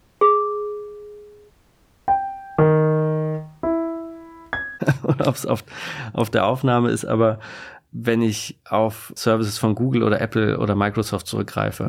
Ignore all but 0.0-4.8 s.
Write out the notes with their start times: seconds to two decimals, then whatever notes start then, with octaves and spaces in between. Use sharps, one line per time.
0.21 G#4
2.08 G5
2.58 D#3
3.63 E4
4.53 G#6